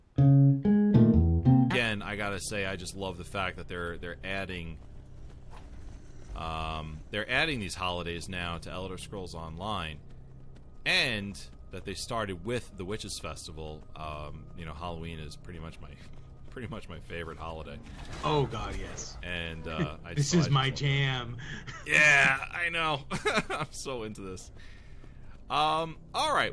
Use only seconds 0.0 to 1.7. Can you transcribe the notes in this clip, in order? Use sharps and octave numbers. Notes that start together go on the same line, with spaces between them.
C#3
G#3
A#2 D#3 A3
E2
C3 A#3 C4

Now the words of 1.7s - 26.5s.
again, I gotta say, I just love the fact that they're they're adding, um, they're adding these holidays now to Elder Scrolls Online, and that they started with the Witches Festival. Um, you know, Halloween is pretty much my pretty much my favorite holiday, Oh God, yes. and uh, I This I is just my jam. Yeah, I know. I'm so into this. Um, all right.